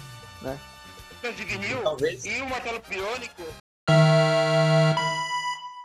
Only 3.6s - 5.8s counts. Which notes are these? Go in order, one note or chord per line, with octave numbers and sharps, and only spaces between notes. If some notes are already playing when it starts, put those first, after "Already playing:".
D#3 E5 F6
B5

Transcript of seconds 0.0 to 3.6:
né? O Dignil Talvez e o martelo biônico,